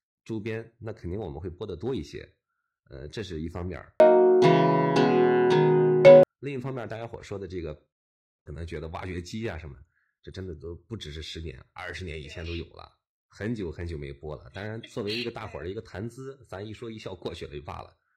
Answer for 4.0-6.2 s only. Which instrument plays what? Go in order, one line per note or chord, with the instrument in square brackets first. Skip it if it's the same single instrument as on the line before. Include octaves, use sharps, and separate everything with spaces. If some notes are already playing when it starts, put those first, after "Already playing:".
Already playing: [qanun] F#3 A#3 D#4 F#4 [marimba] D#5
[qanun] C#3 E3 G#3
B2 G#3 C#4
D#3 G#3 D#4 G#4
[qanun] D#3 G#3 B3 [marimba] C#5